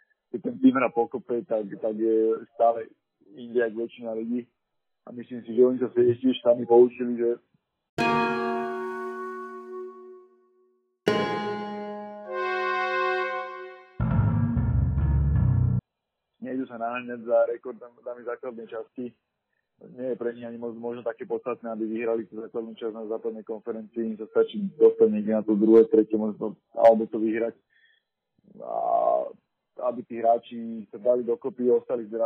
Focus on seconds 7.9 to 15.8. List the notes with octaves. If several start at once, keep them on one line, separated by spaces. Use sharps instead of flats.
A#3 F#4 G#5
G#3
F#4 C5
A1 B2 E3
G#2 C3 D#3 G#3
A#3
C2 F2 A#2
C#2 A2 D#3
B1 F#2 B2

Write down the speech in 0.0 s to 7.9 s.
keď ten tým hra pokope, tak, tak je stále inde ako väčšina ľudí. A myslím si, že oni sa tiež sami poučili, že